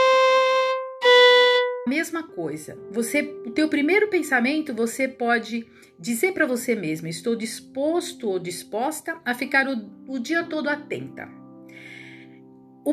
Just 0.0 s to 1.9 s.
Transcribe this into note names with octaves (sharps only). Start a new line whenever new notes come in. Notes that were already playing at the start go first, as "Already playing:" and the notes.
Already playing: C5
B4